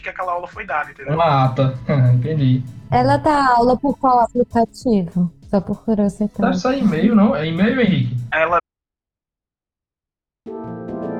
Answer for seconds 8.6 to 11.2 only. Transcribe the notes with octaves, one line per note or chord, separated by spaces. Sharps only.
A#3 E4 G4 A4
A#2 F3
F3 G#3 B3 E4 F4 G4
C4 F4 G#4 A4 D5